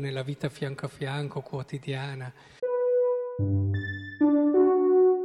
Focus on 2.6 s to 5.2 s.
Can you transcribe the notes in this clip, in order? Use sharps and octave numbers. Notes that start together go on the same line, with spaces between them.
B4
G2
A6
D4
F#4